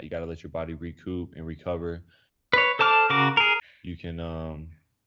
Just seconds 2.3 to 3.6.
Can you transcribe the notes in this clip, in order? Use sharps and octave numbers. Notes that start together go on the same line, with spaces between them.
B4 C#5
A4 C5 A5 D6 F6
C#3 F#4 A#4 D6
G#4 A#4